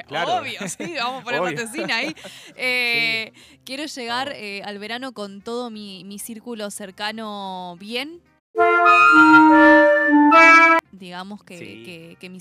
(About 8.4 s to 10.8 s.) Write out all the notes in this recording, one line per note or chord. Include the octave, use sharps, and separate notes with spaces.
F4 A4
D#6 F6
D#4
D5
D4
E4 E6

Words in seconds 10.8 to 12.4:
digamos, que, mi